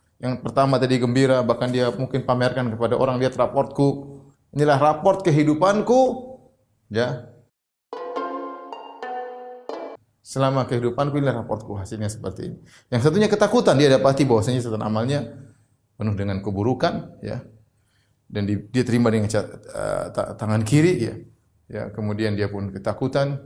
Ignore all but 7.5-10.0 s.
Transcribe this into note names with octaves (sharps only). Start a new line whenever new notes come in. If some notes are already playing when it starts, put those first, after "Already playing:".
F3 B4
C#4 F4 C5
A#5
B3
E4 D5